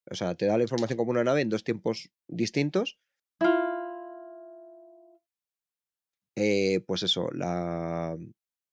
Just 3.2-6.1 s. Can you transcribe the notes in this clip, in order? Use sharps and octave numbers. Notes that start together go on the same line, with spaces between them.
E4 F4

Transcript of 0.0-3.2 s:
O sea, te da la información como una nave en dos tiempos distintos.